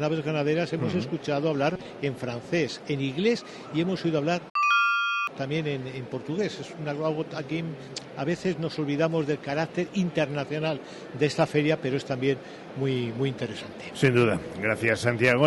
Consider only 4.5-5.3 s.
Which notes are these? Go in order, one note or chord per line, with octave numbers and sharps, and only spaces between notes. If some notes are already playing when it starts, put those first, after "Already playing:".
D6
D#7
F6